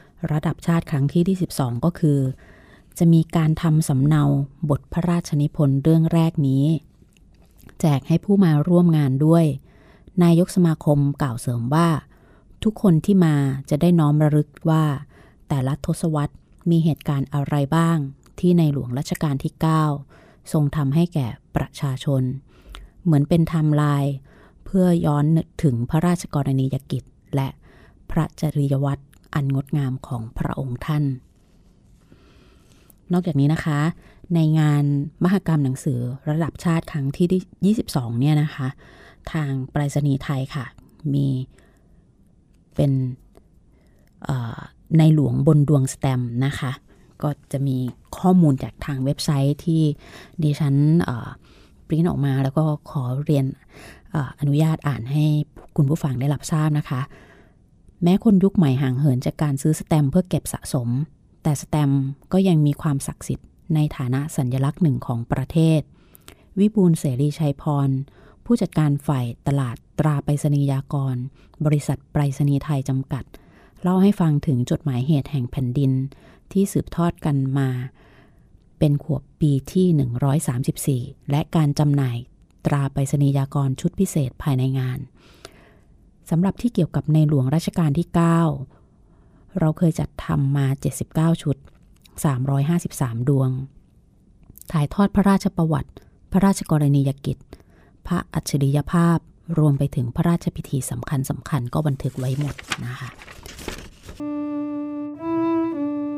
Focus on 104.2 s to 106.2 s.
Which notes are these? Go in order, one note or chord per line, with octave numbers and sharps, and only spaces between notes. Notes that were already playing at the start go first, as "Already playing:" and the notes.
Already playing: D4
E4
D4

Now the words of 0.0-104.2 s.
ระดับชาติครั้งที่ที่12ก็คือ จะมีการทำสำเนาบทพระราชนิพนธ์เรื่องแรกนี้แจกให้ผู้มาร่วมงานด้วยนายกสมาคมกล่าวเสริมว่าทุกคนที่มาจะได้น้อมระลึกว่าแต่ละทศวรรษมีเหตุการณ์อะไรบ้างที่ในหลวงรัชกาลที่ 9 ทรงทำให้แก่ ประชาชนเหมือนเป็นไทม์ไลน์เพื่อย้อนนึกถึงพระราชกรณียกิจและพระจริยวัตรอันงดงามของพระองค์ท่านนอกจากนี้นะคะในงาน มหกรรมหนังสือระดับชาติครั้งที่ 22 เนี่ยนะคะ ทางไปรษณีย์ไทยค่ะมีเป็นในหลวงบนดวงสแตมนะคะก็จะมีข้อมูลจากทางเว็บไซต์ที่ดิฉันปริ้นออกมาแล้วก็ขอเรียนอนุญาตอ่านให้คุณผู้ฟังได้รับทราบนะคะแม้คนยุคใหม่ห่างเหินจากการซื้อสแตมเพื่อเก็บสะสมแต่สแตมก็ยังมีความศักดิ์สิทธิ์ในฐานะสัญลักษณ์หนึ่งของประเทศวิบูลเสรีชัยพรผู้จัดการฝ่ายตลาดตราไปรษณียากรบริษัทไปรษณีย์ไทยจำกัดเล่าให้ฟังถึงจดหมายเหตุแห่งแผ่นดินที่สืบทอดกันมา เป็นขวบปีที่ 134 และการจำหน่าย ตราไปรษณียากรชุดพิเศษภายในงานสำหรับที่เกี่ยวกับในหลวงรัชกาลที่ 9 เราเคยจัดทำมา 79 ชุด 353 ดวง ถ่ายทอดพระราชประวัติพระราชกรณียกิจพระอัจฉริยภาพรวมไปถึงพระราชพิธีสำคัญสำคัญก็บันทึกไว้หมดนะคะ